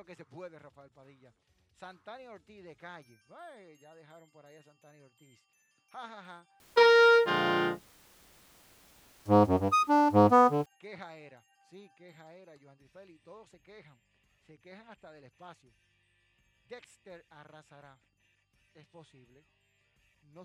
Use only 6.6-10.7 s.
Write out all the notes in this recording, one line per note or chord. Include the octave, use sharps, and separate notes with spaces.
A#4
A#2 D3 F3 G#3 F4 G5
G#2
F#2
G2
D#6
D4
G#2
B3
D3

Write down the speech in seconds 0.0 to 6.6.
que se puede Rafael Padilla. Santani Ortiz de calle. ya dejaron por ahí a Santani Ortiz. Ja, ja, ja,